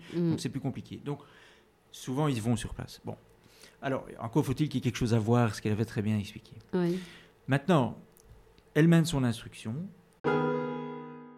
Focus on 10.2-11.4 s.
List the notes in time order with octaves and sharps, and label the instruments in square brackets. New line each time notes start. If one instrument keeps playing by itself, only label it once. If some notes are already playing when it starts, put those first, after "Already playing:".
[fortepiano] D#3 B3 G#4 F6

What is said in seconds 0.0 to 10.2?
Mhm. Donc, c'est plus compliqué. Donc, souvent, ils vont sur place. Bon. Alors, encore faut-il qu'il y ait quelque chose à voir, ce qu'elle avait très bien expliqué. Maintenant, elle mène son instruction.